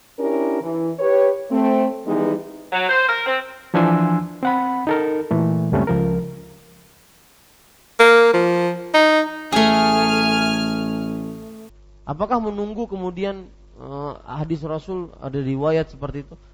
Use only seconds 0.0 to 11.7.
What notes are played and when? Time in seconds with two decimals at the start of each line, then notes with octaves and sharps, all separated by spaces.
0.19 C#4 D4 E4 G4 A#4
0.60 E3
0.99 G4 B4 C#5
1.50 A3 C4
2.06 D#3 E3 G3 G#3 B3 D#4
2.73 F#3
2.89 C5
3.08 A#4
3.26 C4
3.74 E3 F3 D4 G#5 C6 E6
4.43 C4 F#5 B5
4.87 D#4 A4 A#4
5.31 A#2 E3 A3
5.72 C#2 F#2 G3 A3 C4 C#4
5.87 C#2 F3 A#4
8.00 A#3
8.33 F3
8.94 D#4
9.52 A1 A3 G#4 G#5 F6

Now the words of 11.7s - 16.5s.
Apakah menunggu kemudian uh, hadis Rasul ada riwayat seperti itu?